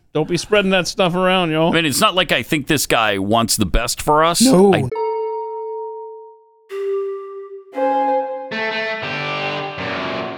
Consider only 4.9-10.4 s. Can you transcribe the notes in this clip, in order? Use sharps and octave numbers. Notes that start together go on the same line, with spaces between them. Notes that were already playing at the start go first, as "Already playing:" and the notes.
A4 A#5
G4
C#4 C5 G#5
A3
A3
D3 G4
F#2 A#2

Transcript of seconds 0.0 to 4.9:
Don't be spreading that stuff around, y'all. I mean, it's not like I think this guy wants the best for us. No, I don't.